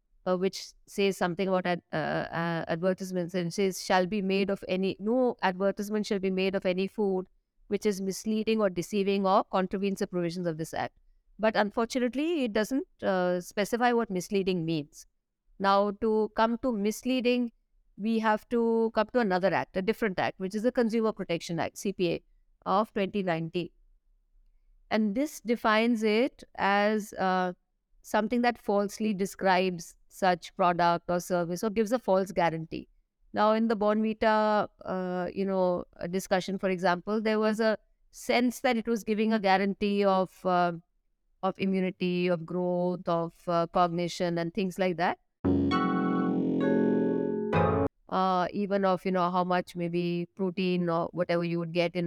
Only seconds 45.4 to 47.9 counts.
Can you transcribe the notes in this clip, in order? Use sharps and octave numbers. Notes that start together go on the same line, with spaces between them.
C#2 F#2
F1 F#3 G3 C#6 E6 F#6
A3 F#4 G#4 C#5
A1 F#2 B4 C5 D#6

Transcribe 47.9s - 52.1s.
uh, even of you know how much maybe protein or whatever you would get in